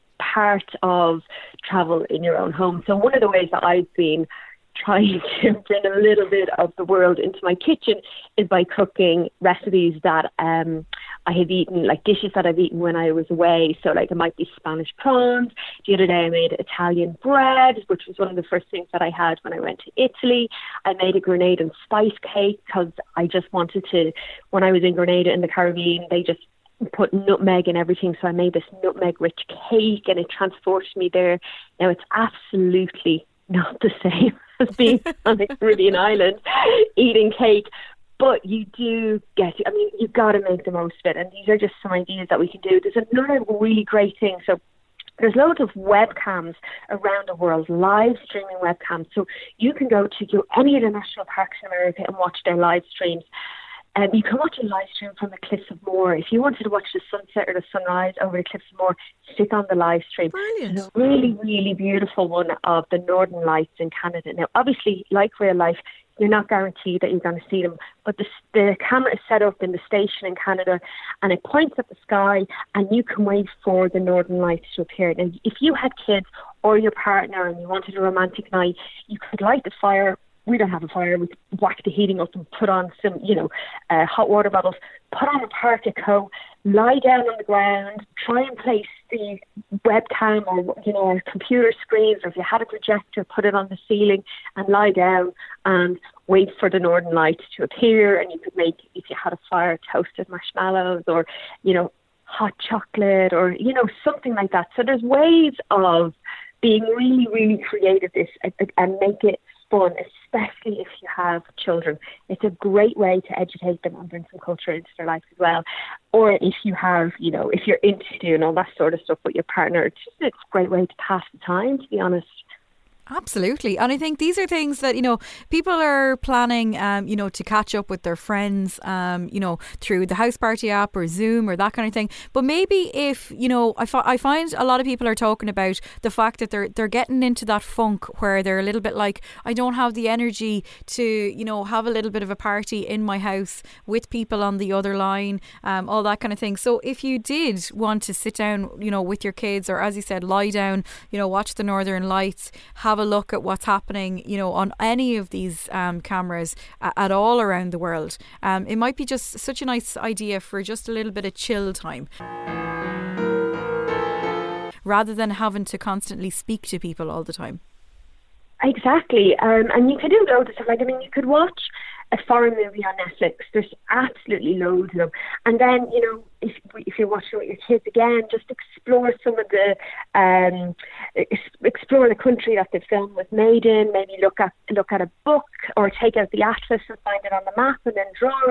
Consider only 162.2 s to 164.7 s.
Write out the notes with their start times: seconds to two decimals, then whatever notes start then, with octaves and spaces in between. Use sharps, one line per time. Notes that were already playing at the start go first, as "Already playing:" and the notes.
Already playing: A#1
162.47 A1
162.82 F#3
163.17 A2 A#4
163.53 A1 A#4
163.88 A#1 A4
164.23 F3 A4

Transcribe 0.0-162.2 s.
part of travel in your own home. So one of the ways that I've been trying to bring a little bit of the world into my kitchen is by cooking recipes that um, I have eaten, like dishes that I've eaten when I was away. So, like, it might be Spanish prawns. The other day, I made Italian bread, which was one of the first things that I had when I went to Italy. I made a Grenada spice cake because I just wanted to, when I was in Grenada in the Caribbean, they just put nutmeg and everything. So I made this nutmeg rich cake and it transported me there. Now it's absolutely not the same as being on a Caribbean island eating cake. But you do get, I mean, you've got to make the most of it. And these are just some ideas that we can do. There's another really great thing. So there's loads of webcams around the world, live streaming webcams. So you can go to any of the national parks in America and watch their live streams. Um, you can watch a live stream from the Cliffs of Moher. If you wanted to watch the sunset or the sunrise over the Cliffs of Moher, stick on the live stream. Brilliant. There's a really, really beautiful one of the Northern Lights in Canada. Now, obviously, like real life, you're not guaranteed that you're going to see them, but the, the camera is set up in the station in Canada and it points at the sky and you can wait for the Northern Lights to appear. And if you had kids or your partner and you wanted a romantic night, you could light the fire we don't have a fire. We whack the heating up and put on some, you know, uh, hot water bottles. Put on a partico, lie down on the ground, try and place the webcam or you know, computer screens, or if you had a projector, put it on the ceiling and lie down and wait for the northern lights to appear. And you could make, if you had a fire, toasted marshmallows or, you know, hot chocolate or you know something like that. So there's ways of being really, really creative this and make it fun, especially if you have children. It's a great way to educate them and bring some culture into their life as well. Or if you have, you know, if you're into doing all that sort of stuff with your partner, it's just it's a great way to pass the time, to be honest. Absolutely. And I think these are things that, you know, people are planning, um, you know, to catch up with their friends, um, you know, through the house party app or Zoom or that kind of thing. But maybe if, you know, I, fi- I find a lot of people are talking about the fact that they're, they're getting into that funk where they're a little bit like, I don't have the energy to, you know, have a little bit of a party in my house with people on the other line, um, all that kind of thing. So if you did want to sit down, you know, with your kids or, as you said, lie down, you know, watch the Northern Lights, have have a look at what's happening, you know, on any of these um, cameras at all around the world. Um, it might be just such a nice idea for just a little bit of chill time